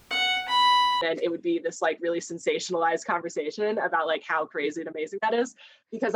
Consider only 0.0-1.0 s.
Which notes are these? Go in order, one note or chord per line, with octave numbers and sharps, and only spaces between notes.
F#5
B5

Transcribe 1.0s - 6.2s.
then it would be this like really sensationalized conversation about like how crazy and amazing that is. Because